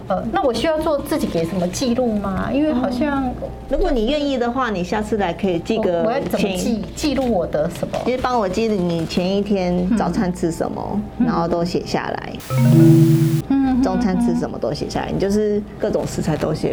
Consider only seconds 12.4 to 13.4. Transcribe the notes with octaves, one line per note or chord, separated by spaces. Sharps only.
C3
A#3
D#3
E4
D3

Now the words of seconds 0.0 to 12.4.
呃，那我需要做自己给什么记录吗？因为好像如果你愿意的话，你下次来可以记个。我要怎么记记录我的什么？其实帮我记录你前一天早餐吃什么，然后都写下来。